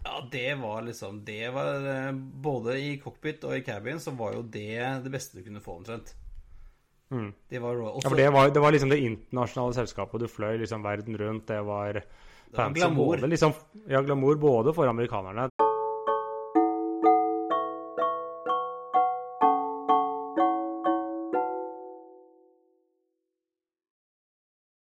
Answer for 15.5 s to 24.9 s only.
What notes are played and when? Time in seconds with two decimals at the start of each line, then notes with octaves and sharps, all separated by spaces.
15.59 A4 C#5 A5 C#6
16.07 A4 C#5 A5 C#6
16.55 E4 A4 F#5
17.02 E4 A4 F#5
17.50 B4 E5 C#6
17.98 B4 E5 C#6
18.46 B4 F#5 C#6
18.94 B4 F#5 C#6
19.41 C#4 A4 F#5 A5 C#6
19.89 C#4 A4 F#5 A5 C#6
20.37 E4 C#5 F#5 C#6
20.84 E4 C#5 F#5 C#6
21.33 F#4 B4 F#5 A5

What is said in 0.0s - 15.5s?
Ja, det var liksom Det var Både i cockpit og i cabin så var jo det det beste du kunne få, omtrent. Mm. Det var også... Ja, det var, det var, liksom det internasjonale selskapet. Du fløy liksom verden rundt. Det var, var glamour. Både, liksom, ja, glamour både for amerikanerne.